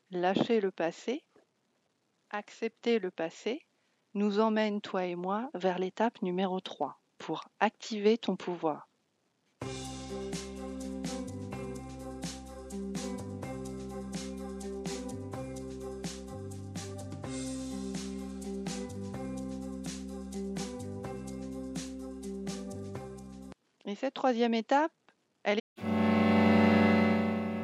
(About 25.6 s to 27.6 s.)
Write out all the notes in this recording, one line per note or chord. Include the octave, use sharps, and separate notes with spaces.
G2 F#3 A3